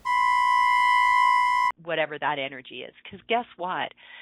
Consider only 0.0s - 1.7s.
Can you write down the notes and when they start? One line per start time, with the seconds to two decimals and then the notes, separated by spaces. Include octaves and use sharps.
0.05 B5 C6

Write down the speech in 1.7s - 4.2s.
whatever that energy is. Because guess what?